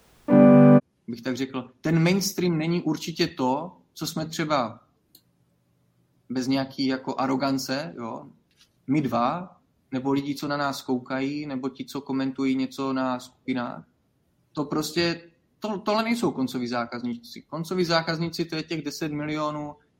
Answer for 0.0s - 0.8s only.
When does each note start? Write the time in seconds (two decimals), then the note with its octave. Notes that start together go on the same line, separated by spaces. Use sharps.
0.28 D3 G3 B3 D4